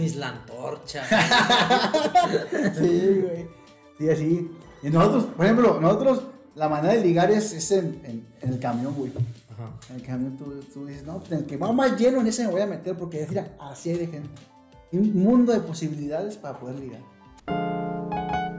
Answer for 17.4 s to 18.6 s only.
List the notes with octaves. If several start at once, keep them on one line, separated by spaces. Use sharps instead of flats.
D3 F3 G#3 F5
G#5
F#5
G#5
F#5